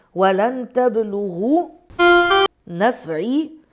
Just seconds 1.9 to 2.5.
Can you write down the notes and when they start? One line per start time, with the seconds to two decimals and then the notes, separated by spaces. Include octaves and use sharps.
1.99 F4
2.30 G4